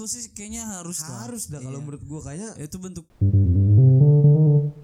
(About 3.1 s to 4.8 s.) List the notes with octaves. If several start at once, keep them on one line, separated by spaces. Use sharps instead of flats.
G2
G2
F2
G2
G#2
C3
D3
D3
D#3
D3